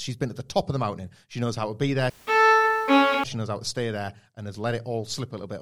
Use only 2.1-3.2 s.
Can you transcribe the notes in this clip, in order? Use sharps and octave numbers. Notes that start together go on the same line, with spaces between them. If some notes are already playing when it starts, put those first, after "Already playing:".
A4
C#4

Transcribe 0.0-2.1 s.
She's been at the top of the mountain. She knows how to be there.